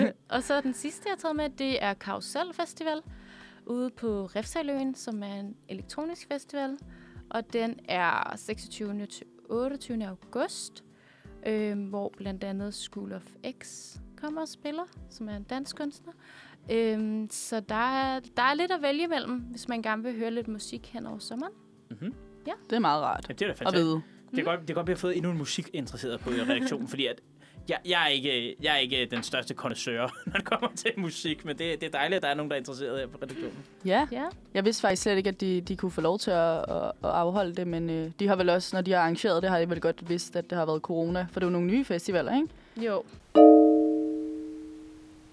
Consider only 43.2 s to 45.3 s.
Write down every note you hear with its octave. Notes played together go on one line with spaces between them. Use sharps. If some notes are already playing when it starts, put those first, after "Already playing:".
D#4 A4 D5 D#5 F5